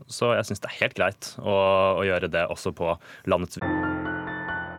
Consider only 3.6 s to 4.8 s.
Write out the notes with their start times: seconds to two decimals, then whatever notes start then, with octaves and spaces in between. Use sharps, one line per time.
3.61 F1 F2 D#3 A6
3.83 F6
4.05 F#6
4.27 A6
4.48 F#6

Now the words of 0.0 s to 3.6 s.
Så jeg syns det er helt greit å, å gjøre det også på landets